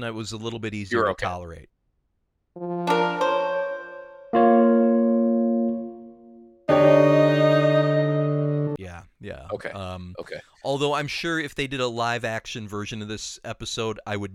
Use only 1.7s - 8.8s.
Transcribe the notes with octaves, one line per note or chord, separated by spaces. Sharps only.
F3
D4 A#4
C5 C#5
A#3 F4 C#5
D3 D4 D#4 G4 C#5 D#5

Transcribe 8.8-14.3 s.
Yeah, yeah. Okay. Um, okay. although I'm sure if they did a live action version of this episode, I would